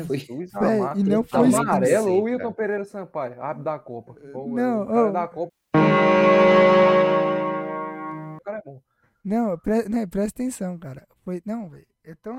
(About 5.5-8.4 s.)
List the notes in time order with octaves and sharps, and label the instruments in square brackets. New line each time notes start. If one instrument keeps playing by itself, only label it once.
[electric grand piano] D#3 [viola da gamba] F#3 G#3